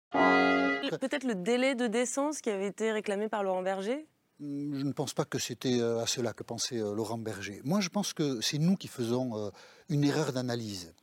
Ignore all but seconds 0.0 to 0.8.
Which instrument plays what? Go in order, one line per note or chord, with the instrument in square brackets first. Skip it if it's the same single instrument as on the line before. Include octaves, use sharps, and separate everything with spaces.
[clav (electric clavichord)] F#2 [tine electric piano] C#4 [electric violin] G#4 B6 [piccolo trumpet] F5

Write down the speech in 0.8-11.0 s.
Il y a peut-être le délai de décence qui avait été réclamé par Laurent Berger? Je ne pense pas que c'était euh, à cela que pensait euh, Laurent Berger. Moi, je pense que c'est nous qui faisons euh, une erreur d'analyse.